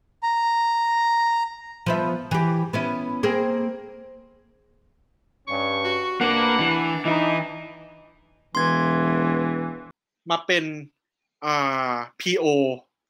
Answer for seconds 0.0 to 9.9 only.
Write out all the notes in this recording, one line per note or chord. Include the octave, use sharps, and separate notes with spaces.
A#5
F3 B3 E5
E3 G4
B3 C#4 E4
A#3 C4 G#4
G2 C#4 C#6
F#4
C2 A#3 D4 B4 F#5
E3
E3 D#4 E4 D#5
E1 E3 C6 G#6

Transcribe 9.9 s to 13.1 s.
มาเป็น อ่า PO